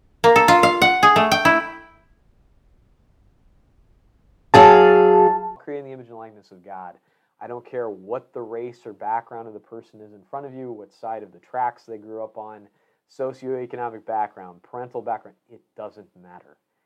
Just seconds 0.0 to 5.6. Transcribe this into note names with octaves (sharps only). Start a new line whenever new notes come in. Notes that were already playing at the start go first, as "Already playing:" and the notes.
A#3
A4
F4
F5
F#5
G#4
A3
G5
E4
F#3 G#4 F5 A5